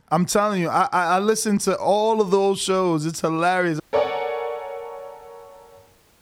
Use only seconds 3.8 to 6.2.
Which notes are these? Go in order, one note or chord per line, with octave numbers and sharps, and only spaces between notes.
A4 A#4 C#5 D5 F#5 G#5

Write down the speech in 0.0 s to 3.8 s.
I'm telling you, I, I I listened to all of those shows. It's hilarious.